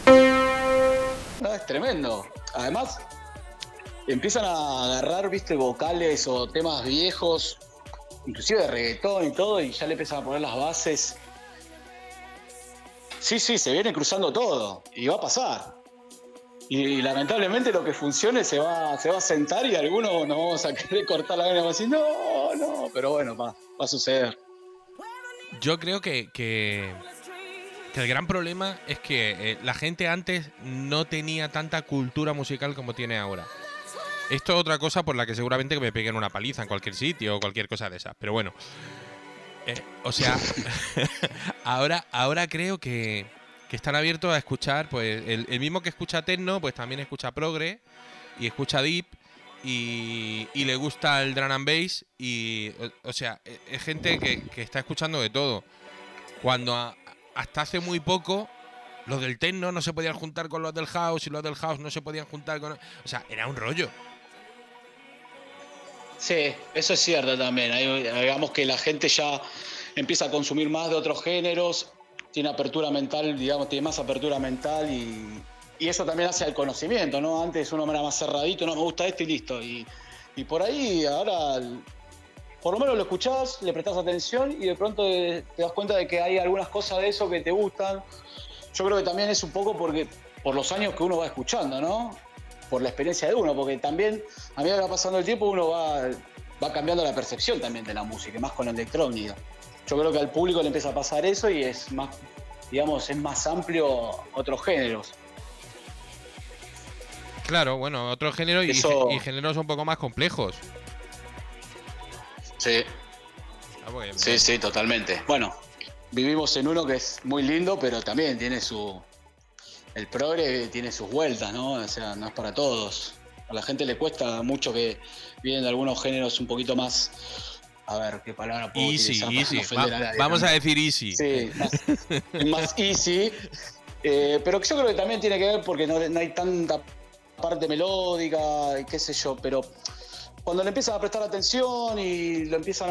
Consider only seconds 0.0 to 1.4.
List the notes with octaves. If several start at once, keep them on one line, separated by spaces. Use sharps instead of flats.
C4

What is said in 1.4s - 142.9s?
no, es tremendo. Además, empiezan a agarrar, viste, vocales o temas viejos, inclusive de reggaetón y todo, y ya le empiezan a poner las bases. Sí, sí, se viene cruzando todo, y va a pasar. Y, lamentablemente lo que funcione se va, se va a sentar y algunos nos vamos a querer cortar la vena y vamos a decir, no, no, pero bueno, va, va a suceder. Yo creo que, que, el gran problema es que eh, la gente antes no tenía tanta cultura musical como tiene ahora. Esto es otra cosa por la que seguramente me peguen una paliza en cualquier sitio o cualquier cosa de esas. Pero bueno. Eh, o sea, ahora, ahora creo que, que están abiertos a escuchar, pues, el, mismo que escucha techno, pues también escucha progre y escucha deep y, y le gusta el drum and bass y, o, sea, e- es gente que, que está escuchando de todo. Cuando hasta hace muy poco los del techno no se podían juntar con los del house y los del house no se podían juntar con... O sea, era un rollo. Sí, eso es cierto también. Digamos que la gente ya empieza a consumir más de otros géneros, tiene apertura mental, digamos, tiene más apertura mental y, y eso también hace al conocimiento, ¿no? Antes uno era más cerradito, no me gusta este y listo. Y, y por ahí ahora, por lo menos lo escuchás, le prestás atención y de pronto te das cuenta de que hay algunas cosas de eso que te gustan. Yo creo que también es un poco porque por los años que uno va escuchando, ¿no? Por la experiencia de uno, porque también a medida que va pasando el tiempo uno va, va cambiando la percepción también de la música, más con la electrónica. Yo creo que al público le empieza a pasar eso y es más, digamos, es más amplio otros géneros. Claro, bueno, otro género y, Eso- y géneros un poco más complejos. Sí, Ah, sí, sí, totalmente. Bueno, vivimos en uno que es muy lindo, pero también tiene su. El progre tiene sus vueltas, ¿no? O sea, no es para todos. A la gente le cuesta mucho que vienen de algunos géneros un poquito más. A ver, ¿qué palabra puedo Easy, utilizar easy. no ofender Va- a nadie? vamos a decir easy. Sí, más, más easy. Eh, pero yo creo que también tiene que ver porque no, no hay tanta parte melódica y qué sé yo, pero cuando le empiezan a prestar atención y lo empiezan